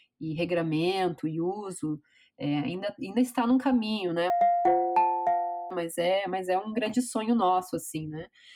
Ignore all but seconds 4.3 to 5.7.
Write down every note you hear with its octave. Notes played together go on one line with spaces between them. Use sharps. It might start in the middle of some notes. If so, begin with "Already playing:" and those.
Already playing: F5
F5
F4 C5 F#5
A5
F5